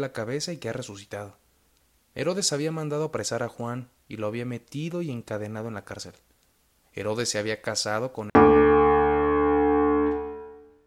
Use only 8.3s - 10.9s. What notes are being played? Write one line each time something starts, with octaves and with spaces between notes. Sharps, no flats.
D2 D6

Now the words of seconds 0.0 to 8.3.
la cabeza y que ha resucitado. Herodes había mandado apresar a Juan y lo había metido y encadenado en la cárcel. Herodes se había casado con